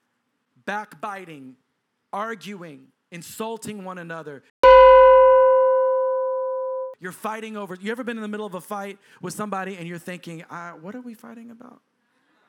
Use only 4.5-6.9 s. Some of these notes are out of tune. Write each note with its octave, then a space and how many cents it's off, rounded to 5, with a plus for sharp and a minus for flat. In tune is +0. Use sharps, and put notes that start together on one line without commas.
C5 +0 B5 +15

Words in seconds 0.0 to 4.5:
backbiting, arguing, insulting one another.